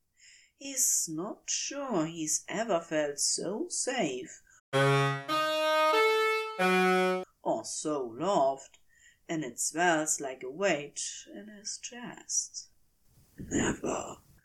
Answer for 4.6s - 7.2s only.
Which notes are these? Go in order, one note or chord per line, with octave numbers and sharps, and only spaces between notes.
C#3
D#4
A4
F#3